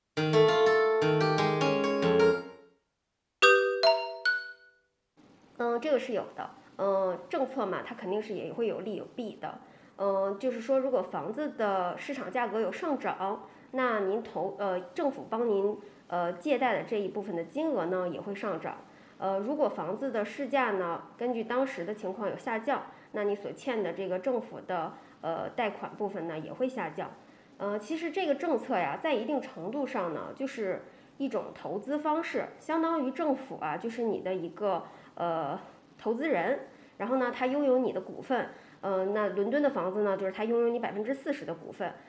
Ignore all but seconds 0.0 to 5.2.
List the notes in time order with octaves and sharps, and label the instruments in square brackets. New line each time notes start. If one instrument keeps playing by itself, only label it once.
[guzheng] D#3
A3
F4
A4
D#3
G4
G#3
C#4
C#5
F2
A#4
[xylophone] G4 B4 D#6 G6
E5 A#5
F#6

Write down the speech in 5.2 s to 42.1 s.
嗯，这个是有的。嗯，政策嘛，它肯定是也会有利有弊的。嗯，就是说，如果房子的市场价格有上涨，那您投呃政府帮您呃借贷的这一部分的金额呢也会上涨。呃，如果房子的市价呢根据当时的情况有下降，那你所欠的这个政府的呃贷款部分呢也会下降。呃，其实这个政策呀，在一定程度上呢，就是一种投资方式，相当于政府啊，就是你的一个呃投资人，然后呢，他拥有你的股份。呃，那伦敦的房子呢，就是他拥有你百分之四十的股份。